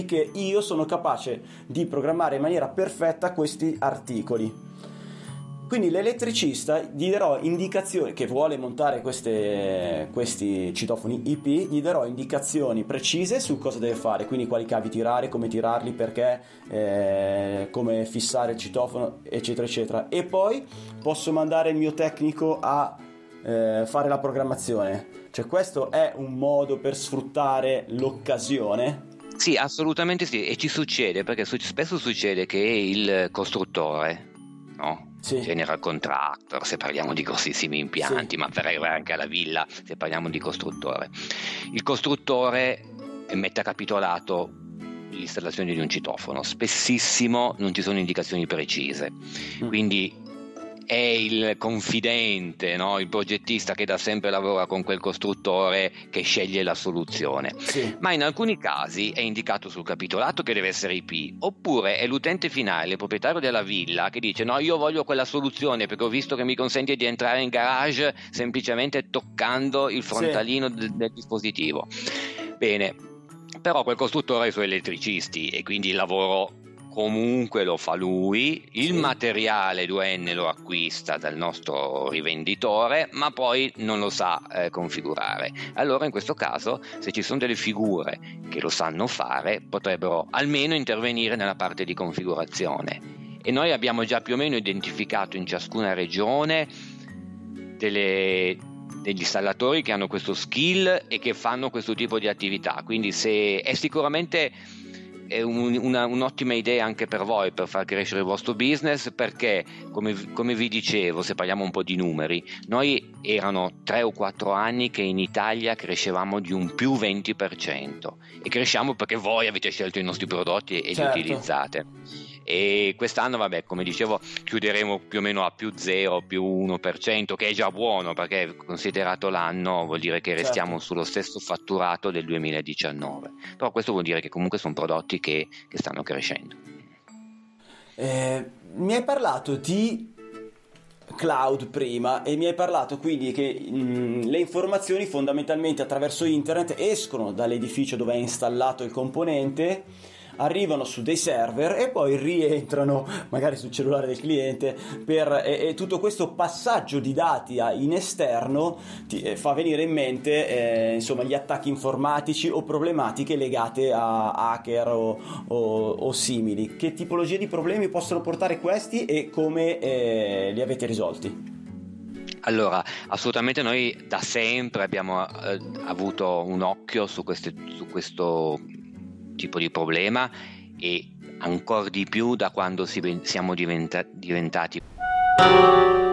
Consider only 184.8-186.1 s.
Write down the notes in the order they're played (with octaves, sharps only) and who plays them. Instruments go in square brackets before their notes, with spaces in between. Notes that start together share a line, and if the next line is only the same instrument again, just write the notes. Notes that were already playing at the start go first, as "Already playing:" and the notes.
[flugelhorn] F#5
[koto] F#3 D5 [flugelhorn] G4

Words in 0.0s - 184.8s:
che io sono capace di programmare in maniera perfetta questi articoli quindi l'elettricista gli darò indicazioni, che vuole montare queste, questi citofoni IP, gli darò indicazioni precise su cosa deve fare, quindi quali cavi tirare, come tirarli, perché, eh, come fissare il citofono, eccetera, eccetera. E poi posso mandare il mio tecnico a eh, fare la programmazione. Cioè questo è un modo per sfruttare l'occasione sì, assolutamente sì, e ci succede perché spesso succede che il costruttore no? Sì. general contractor, se parliamo di grossissimi impianti, sì. ma per arrivare anche alla villa, se parliamo di costruttore. Il costruttore mette a capitolato l'installazione di un citofono, spessissimo non ci sono indicazioni precise, mm. quindi è il confidente, no? il progettista che da sempre lavora con quel costruttore che sceglie la soluzione. Sì. Ma in alcuni casi è indicato sul capitolato che deve essere IP, oppure è l'utente finale, il proprietario della villa, che dice no, io voglio quella soluzione perché ho visto che mi consente di entrare in garage semplicemente toccando il frontalino sì. del, del dispositivo. Bene, però quel costruttore ha i suoi elettricisti e quindi il lavoro comunque lo fa lui, il materiale 2N lo acquista dal nostro rivenditore, ma poi non lo sa eh, configurare. Allora in questo caso, se ci sono delle figure che lo sanno fare, potrebbero almeno intervenire nella parte di configurazione. E noi abbiamo già più o meno identificato in ciascuna regione delle, degli installatori che hanno questo skill e che fanno questo tipo di attività. Quindi se è sicuramente è un, una, un'ottima idea anche per voi per far crescere il vostro business perché come, come, vi dicevo se parliamo un po' di numeri noi erano 3 o 4 anni che in Italia crescevamo di un più 20% e cresciamo perché voi avete scelto i nostri prodotti e certo. li utilizzate e quest'anno vabbè come dicevo chiuderemo più o meno a più 0 più 1% che è già buono perché considerato l'anno vuol dire che restiamo certo. sullo stesso fatturato del 2019 però questo vuol dire che comunque sono prodotti che, che stanno crescendo eh, mi hai parlato di cloud prima e mi hai parlato quindi che mh, mm, le informazioni fondamentalmente attraverso internet escono dall'edificio dove è installato il componente arrivano su dei server e poi rientrano magari sul cellulare del cliente per, e, e tutto questo passaggio di dati in esterno ti eh, fa venire in mente eh, insomma gli attacchi informatici o problematiche legate a hacker o, o, o, simili che tipologie di problemi possono portare questi e come eh, li avete risolti? Allora, assolutamente noi da sempre abbiamo eh, avuto un occhio su, queste, su questo tipo di problema e ancora di più da quando si, siamo diventa, diventati